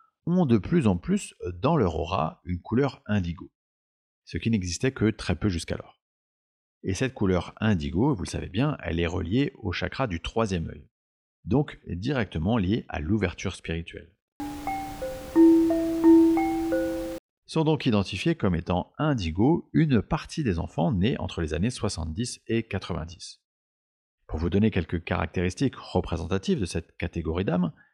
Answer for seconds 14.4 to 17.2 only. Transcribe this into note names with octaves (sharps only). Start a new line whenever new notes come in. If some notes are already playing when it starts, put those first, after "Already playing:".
Already playing: D4
G5
C5
E4
E5
E4
G5
C5